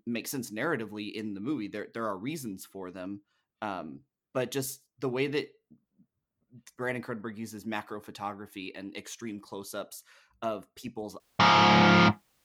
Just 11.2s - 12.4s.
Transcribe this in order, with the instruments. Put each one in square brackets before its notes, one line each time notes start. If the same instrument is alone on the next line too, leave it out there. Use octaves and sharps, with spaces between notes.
[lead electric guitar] G#2 F3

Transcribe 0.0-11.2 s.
make sense narratively in the movie there there are reasons for them um but just the way that Brandon Cronenberg uses macro photography and extreme close-ups of people's